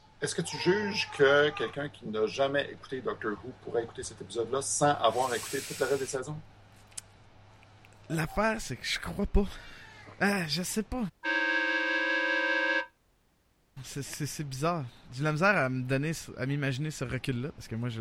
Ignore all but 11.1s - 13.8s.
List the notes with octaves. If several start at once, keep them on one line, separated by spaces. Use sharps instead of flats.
D#4 E4 C5 C#5